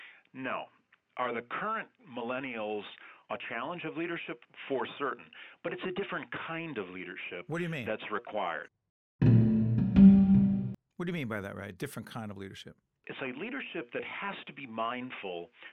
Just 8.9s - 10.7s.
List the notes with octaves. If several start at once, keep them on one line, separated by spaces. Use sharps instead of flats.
A#2 A3
F#3
G3
B2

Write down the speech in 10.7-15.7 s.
What do you mean by that, right? Different kind of leadership. It's a leadership that has to be mindful